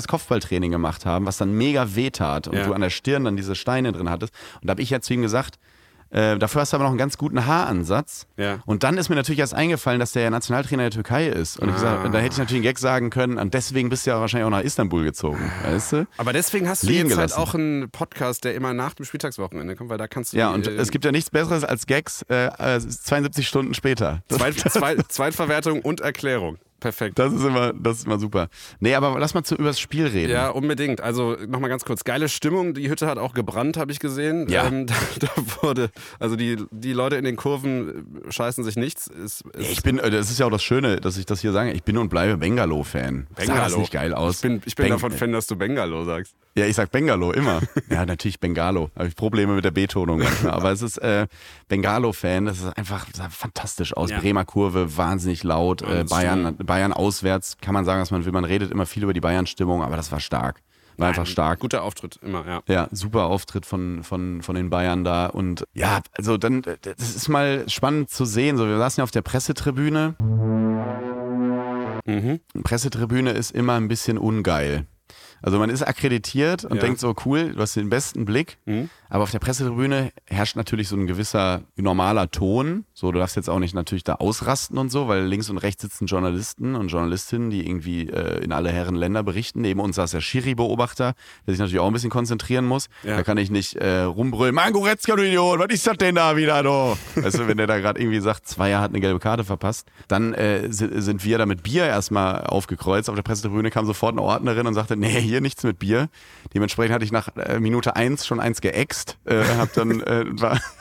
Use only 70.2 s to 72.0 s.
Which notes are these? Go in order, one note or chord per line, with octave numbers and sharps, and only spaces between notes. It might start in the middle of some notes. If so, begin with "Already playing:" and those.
Already playing: A2
B2
B2
A2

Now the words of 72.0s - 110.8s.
Mhm. Pressetribüne ist immer ein bisschen ungeil. Also man ist akkreditiert und Ja. denkt so, cool, du hast den besten Blick. Mhm. Aber auf der Pressetribüne herrscht natürlich so ein gewisser normaler Ton. So, du darfst jetzt auch nicht natürlich da ausrasten und so, weil links und rechts sitzen Journalisten und Journalistinnen, die irgendwie äh, in alle Herren Länder berichten. Neben uns saß der Schiri-Beobachter, der sich natürlich auch ein bisschen konzentrieren muss. Ja. Da kann ich nicht äh, rumbrüllen, Mann, Goretzka, du Idiot, was ist das denn da wieder, du? Weißt du, wenn der da gerade irgendwie sagt, Zweier hat eine gelbe Karte verpasst, dann äh, si- sind wir da mit Bier erstmal aufgekreuzt. Auf der Pressetribüne kam sofort eine Ordnerin und sagte, nee, hier nichts mit Bier. Dementsprechend hatte ich nach äh, Minute eins schon eins geäxt, äh, hab dann, äh, war